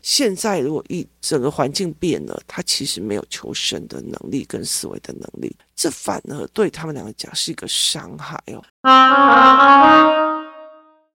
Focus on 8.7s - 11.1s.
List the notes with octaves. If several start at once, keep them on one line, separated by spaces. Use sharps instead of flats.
C4
C#4
A#3
C4
C#4
D#4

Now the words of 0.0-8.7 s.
现在如果一整个环境变了，他其实没有求生的能力跟思维的能力，这反而对他们两个讲是一个伤害哦。